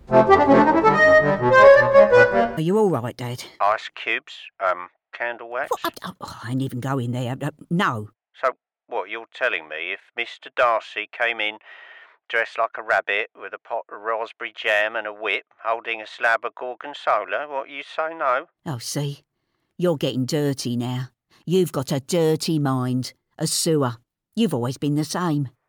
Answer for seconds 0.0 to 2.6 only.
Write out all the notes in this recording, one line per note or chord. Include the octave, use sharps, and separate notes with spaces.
C3 F3 A3
F2 G4
D4
C3 F3 A3 C#4
D4
F#2 D#4
E4
D3 G3 A4
D#5
F#2
D3 G3
B2
C5
G#3
C#5
B2 D5
G#3 C#5
A#2 B4
G3 A#3